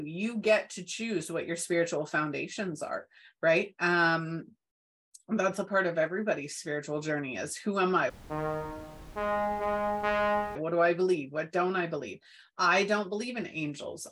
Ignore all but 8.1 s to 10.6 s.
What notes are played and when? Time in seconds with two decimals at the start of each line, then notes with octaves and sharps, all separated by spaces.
8.30 D#3
9.16 G#3
9.60 G#3
10.03 G#3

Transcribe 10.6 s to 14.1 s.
What do i believe? What don't i believe? I don't believe in angels.